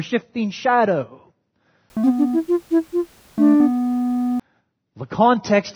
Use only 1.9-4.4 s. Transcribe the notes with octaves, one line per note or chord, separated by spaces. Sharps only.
A3
B3 C4
D4
E4
F4
E4
F4
A3 D4
B3